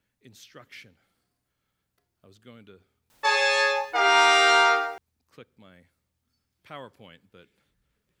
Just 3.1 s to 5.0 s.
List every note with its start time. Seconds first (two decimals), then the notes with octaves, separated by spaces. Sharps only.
3.23 G#4 C#5 G#5 A5
3.94 D#4 G4 A#4 F5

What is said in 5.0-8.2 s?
click my PowerPoint, but